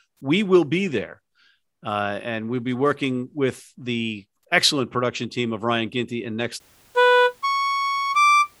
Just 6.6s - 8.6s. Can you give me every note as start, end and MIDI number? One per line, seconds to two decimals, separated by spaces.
6.97 7.26 71
7.44 8.12 85
8.15 8.41 86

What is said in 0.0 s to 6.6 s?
We will be there, uh, and we'll be working with the excellent production team of Ryan Ginty and Next